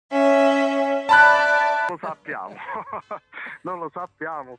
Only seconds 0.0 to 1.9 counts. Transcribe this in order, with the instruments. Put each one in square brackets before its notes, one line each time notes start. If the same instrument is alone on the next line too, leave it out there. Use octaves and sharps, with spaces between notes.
[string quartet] C#4 E5
[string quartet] D5 E5 [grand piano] A5 B5 F#6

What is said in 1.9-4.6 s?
lo sappiamo, non lo sappiamo,